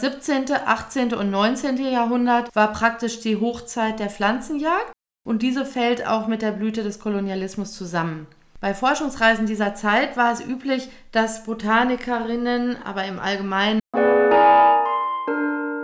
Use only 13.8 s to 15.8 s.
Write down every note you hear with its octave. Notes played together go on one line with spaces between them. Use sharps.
A#3 C4 G#4 B4 D5 F#5
E4 A#4 D5 G#5 A#5 D#6
C6
D4 A#4